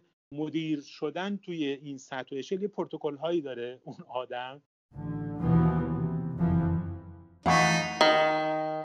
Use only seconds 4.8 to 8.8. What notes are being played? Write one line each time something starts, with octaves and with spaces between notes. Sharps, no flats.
A1 D3
D#2 B2 E3 F3 B3
C3
F#1 F2 E3 F3
E3 F3 A3 D#4 F5 F#5 G#5 C#6
D#3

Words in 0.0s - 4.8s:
مدیر شدن توی این سطح و یه پروتکل هایی داره اون آدم